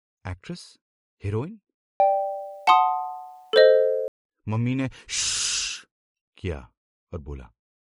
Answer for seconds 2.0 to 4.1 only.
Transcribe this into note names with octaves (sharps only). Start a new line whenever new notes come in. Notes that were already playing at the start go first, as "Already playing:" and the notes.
Already playing: D5 G5
F#5 A5 C6 D#6
A4 C5 D#5